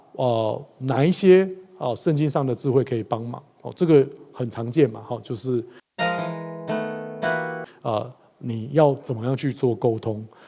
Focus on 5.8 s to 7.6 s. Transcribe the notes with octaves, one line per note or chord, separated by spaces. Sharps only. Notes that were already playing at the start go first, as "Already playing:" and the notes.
F3 G#3 A#4 D#5 F5 A#5
E3
D#3 A3 B3
E3 A#3 E4 F#4 G4 B4